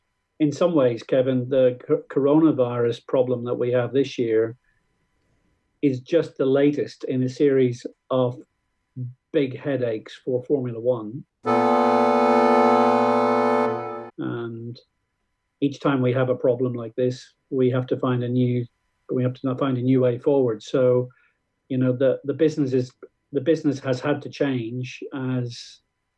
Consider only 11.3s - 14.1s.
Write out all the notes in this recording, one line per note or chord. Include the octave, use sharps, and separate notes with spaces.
A#2 B3 A4